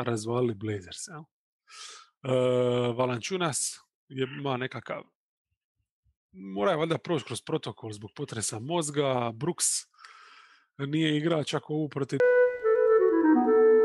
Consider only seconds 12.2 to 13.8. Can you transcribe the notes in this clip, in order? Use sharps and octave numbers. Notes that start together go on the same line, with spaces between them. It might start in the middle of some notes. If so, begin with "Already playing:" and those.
Already playing: B4
A4
B4
A4
F#4
E4
D#4
B3
A4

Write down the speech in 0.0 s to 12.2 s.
razvalili Blazers. Ja? E, Valančunas je, ima nekakav mora valjda proći kroz protokol zbog potresa mozga, Brooks nije igrač ako ovu protiv